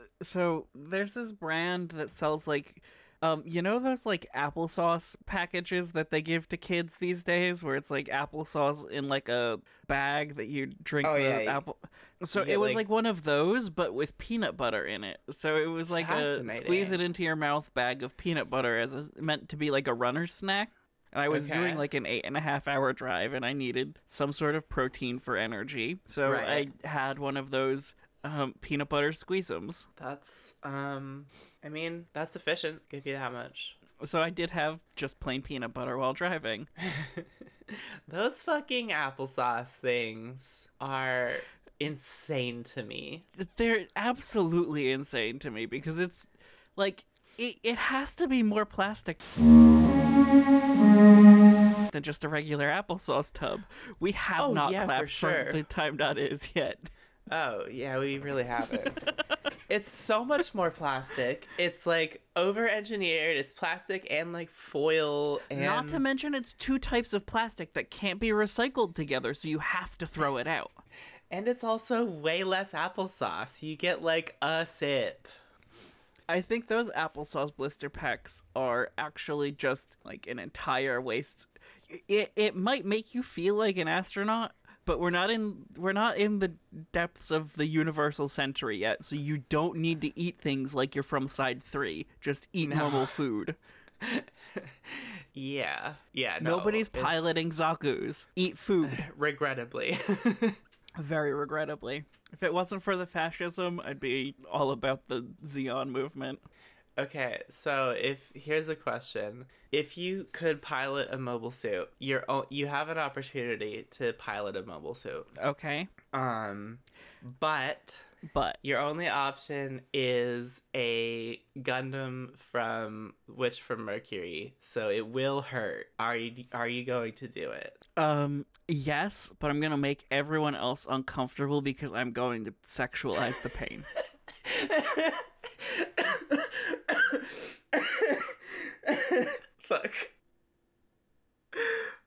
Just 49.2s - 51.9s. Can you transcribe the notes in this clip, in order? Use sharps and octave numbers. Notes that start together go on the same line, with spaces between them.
D#2
C#4
G#3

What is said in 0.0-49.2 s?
so there's this brand that sells like, um, you know those like applesauce packages that they give to kids these days, where it's like applesauce in like a bag that you drink Oh, the yeah, apple. So it was like- like one of those, but with peanut butter in it. So it was like a squeeze it into your mouth bag of peanut butter as a, meant to be like a runner's snack. And I was Okay. doing like an eight and a half hour drive, and I needed some sort of protein for energy. So Right. I had one of those um, peanut butter squeezeums. That's um, I mean that's sufficient. Give you that much. So I did have just plain peanut butter while driving. Those fucking applesauce things are insane to me. They're absolutely insane to me because it's like it, it has to be more plastic